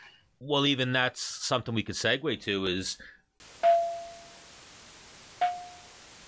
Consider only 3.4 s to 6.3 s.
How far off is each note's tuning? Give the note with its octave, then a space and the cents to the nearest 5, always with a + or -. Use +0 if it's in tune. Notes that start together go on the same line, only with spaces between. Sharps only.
F5 -45
F5 +35